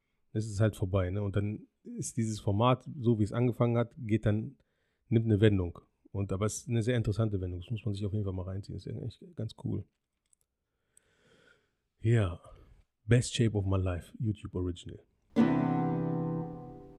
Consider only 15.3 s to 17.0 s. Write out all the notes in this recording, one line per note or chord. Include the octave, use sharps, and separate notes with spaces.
E2 C3 B3 D4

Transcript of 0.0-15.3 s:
ist es halt vorbei, ne? Und dann ist dieses Format, so wie es angefangen hat, geht dann, nimmt eine Wendung. Und aber es ist eine sehr interessante Wendung. Das muss man sich auf jeden Fall mal reinziehen. Das ist eigentlich ganz cool. Ja. Best Shape of My Life, YouTube Original.